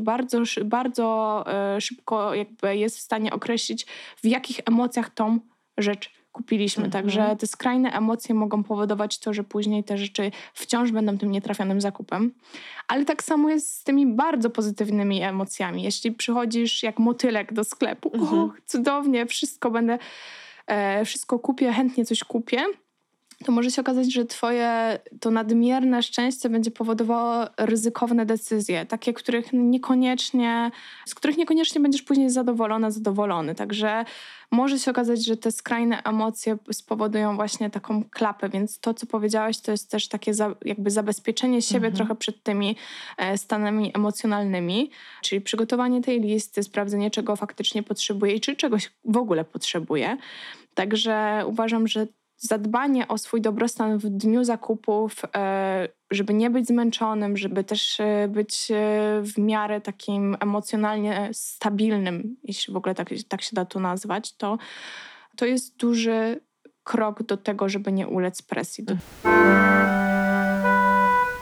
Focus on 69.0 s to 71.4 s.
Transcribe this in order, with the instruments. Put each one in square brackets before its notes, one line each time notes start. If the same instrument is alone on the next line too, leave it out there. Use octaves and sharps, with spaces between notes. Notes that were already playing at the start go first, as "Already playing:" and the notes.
[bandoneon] G2 A3 A4 [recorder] F4
[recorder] G3
[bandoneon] F#5
B4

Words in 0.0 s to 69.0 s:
bardzo, bardzo e, szybko jakby jest w stanie określić, w jakich emocjach tą rzecz kupiliśmy. Mhm. Także te skrajne emocje mogą powodować to, że później te rzeczy wciąż będą tym nietrafionym zakupem. Ale tak samo jest z tymi bardzo pozytywnymi emocjami. Jeśli przychodzisz jak motylek do sklepu, mhm. och, cudownie, wszystko będę, e, wszystko kupię, chętnie coś kupię to może się okazać, że twoje to nadmierne szczęście będzie powodowało ryzykowne decyzje, takie, których niekoniecznie, z których niekoniecznie będziesz później zadowolona, zadowolony. Także może się okazać, że te skrajne emocje spowodują właśnie taką klapę, więc to, co powiedziałeś, to jest też takie za, jakby zabezpieczenie siebie mhm. trochę przed tymi e, stanami emocjonalnymi, czyli przygotowanie tej listy, sprawdzenie, czego faktycznie potrzebuje i czy czegoś w ogóle potrzebuje. Także uważam, że zadbanie o swój dobrostan w dniu zakupów, e, żeby nie być zmęczonym, żeby też e, być e, w miarę takim emocjonalnie stabilnym, jeśli w ogóle tak, tak się da to nazwać, to, to jest duży krok do tego, żeby nie ulec presji, do mhm.